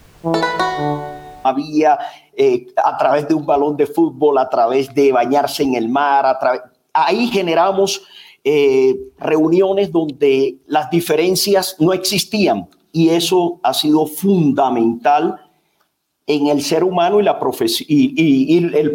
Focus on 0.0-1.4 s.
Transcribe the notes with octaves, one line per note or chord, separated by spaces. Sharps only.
E3
A4
B4
F#4
D3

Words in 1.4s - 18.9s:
había, eh, a través de un balón de fútbol, a través de bañarse en el mar, a través, ahí generamos eh, reuniones donde las diferencias no existían y eso ha sido fundamental en el ser humano y, la y, y, el